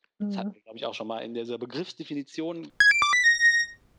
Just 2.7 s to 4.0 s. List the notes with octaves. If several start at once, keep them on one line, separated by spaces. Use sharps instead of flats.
G#6
D7
D6
B6
A#6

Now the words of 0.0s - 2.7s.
Das hatten mhm. wir, glaube ich, auch schon mal in dieser Begriffsdefinition